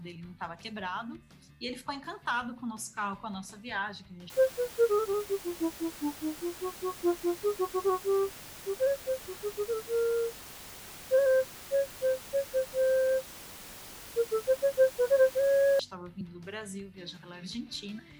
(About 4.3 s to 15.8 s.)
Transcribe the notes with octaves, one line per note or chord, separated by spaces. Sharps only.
C5
B4
A#4
G#4
A4
G4
G#4
G4
F4
E4
E4
D4
D#4
F4
F#4
F#4
F4
F4
G#4
F#4
F#4
G4
F#4
G4
G4
C5
C#5
C5
F#4
G#4
G#4
A#4
A4
A#4
C5
C#5
C5
C#5
C5
C#5
C5
C5
A#4
A4
C5
C#5
C5
B4
C#5
C5
C5
C#5